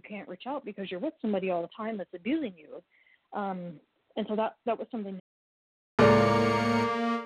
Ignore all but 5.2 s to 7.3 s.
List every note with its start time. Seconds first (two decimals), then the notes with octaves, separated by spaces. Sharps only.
5.99 C#2 A2 A#3 A4 A#4 D5 C#7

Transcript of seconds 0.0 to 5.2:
can't reach out because you're with somebody all the time that's abusing you. Um, and so that that was something